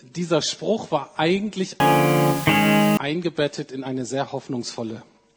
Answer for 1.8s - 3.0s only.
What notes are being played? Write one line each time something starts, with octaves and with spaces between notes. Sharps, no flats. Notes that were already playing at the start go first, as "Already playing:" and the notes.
Already playing: D3 F3 A#3 C#4 G#5
D#3 G#3 C#4